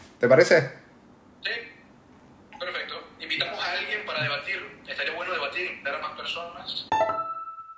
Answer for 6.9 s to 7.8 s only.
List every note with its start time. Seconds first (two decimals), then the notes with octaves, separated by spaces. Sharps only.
6.92 A5
7.00 E5
7.09 E6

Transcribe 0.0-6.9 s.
¿Te parece? Sí, perfecto. Invitamos a alguien para debatir. Estaría bueno debatir, invitar a más personas.